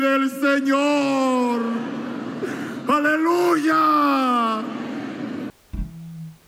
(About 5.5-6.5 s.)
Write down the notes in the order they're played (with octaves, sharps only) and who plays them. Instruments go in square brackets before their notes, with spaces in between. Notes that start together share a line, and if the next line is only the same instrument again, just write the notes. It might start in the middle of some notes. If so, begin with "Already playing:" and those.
[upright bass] E3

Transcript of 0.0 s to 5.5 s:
del Señor. Aleluya.